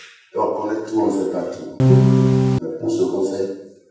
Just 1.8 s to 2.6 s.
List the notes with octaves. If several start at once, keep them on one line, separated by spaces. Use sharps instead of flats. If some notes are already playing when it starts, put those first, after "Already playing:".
Already playing: C3
G3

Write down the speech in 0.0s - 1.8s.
Et on connaît tout, on ne fait pas tout.